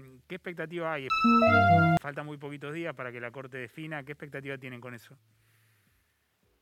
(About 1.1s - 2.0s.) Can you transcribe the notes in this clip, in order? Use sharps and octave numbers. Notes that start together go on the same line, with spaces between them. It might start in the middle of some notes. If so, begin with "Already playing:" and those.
Already playing: E6
A#3
E5
G2 F5
E3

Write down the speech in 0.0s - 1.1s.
¿Qué expectativa hay?